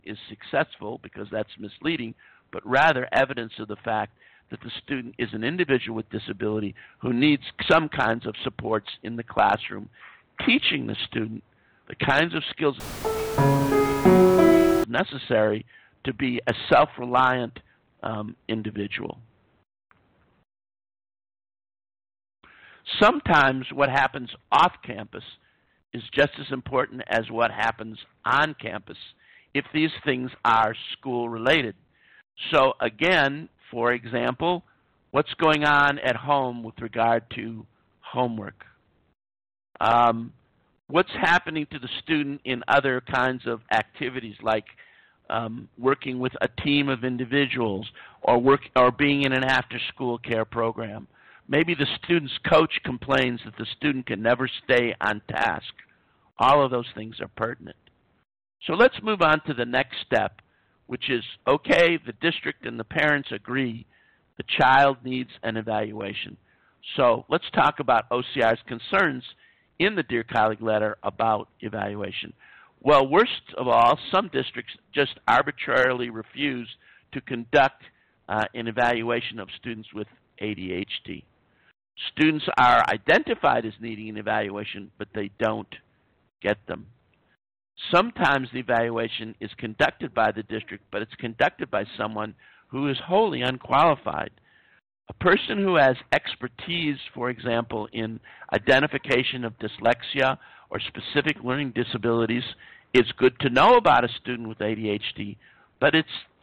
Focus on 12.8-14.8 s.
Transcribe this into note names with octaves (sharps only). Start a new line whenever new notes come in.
A4
C#3
G#4
F#3
E4